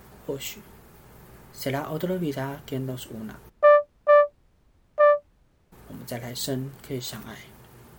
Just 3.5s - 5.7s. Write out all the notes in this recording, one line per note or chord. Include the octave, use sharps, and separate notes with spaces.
D5
D5
D5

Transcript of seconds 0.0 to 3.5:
或许，será otra vida que nos una，